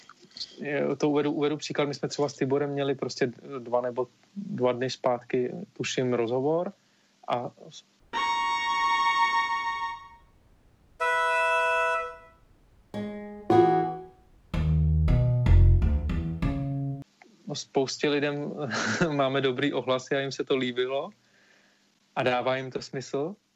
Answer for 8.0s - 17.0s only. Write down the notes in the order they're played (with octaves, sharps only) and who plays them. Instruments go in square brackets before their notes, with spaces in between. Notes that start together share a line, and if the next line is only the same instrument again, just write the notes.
[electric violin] A#5 C#6
[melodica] B4 E5
[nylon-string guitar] G#3
[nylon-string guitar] E3 B3 G#4 [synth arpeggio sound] F4 [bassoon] F#4
[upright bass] D#2
B2
F1
D2
E2
C#3